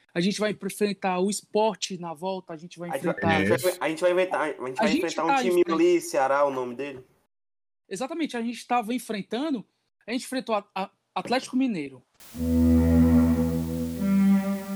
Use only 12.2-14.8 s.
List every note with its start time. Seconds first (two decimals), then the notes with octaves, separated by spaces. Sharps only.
12.38 E2
13.99 G3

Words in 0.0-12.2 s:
a gente vai enfrentar o esporte na volta, a gente vai enfrentar. A gente vai, a gente vai, enfrentar, a gente vai enfrentar um tá time ali, Ceará, o nome dele. Exatamente, a gente estava enfrentando, a gente enfrentou a, a Atlético Mineiro.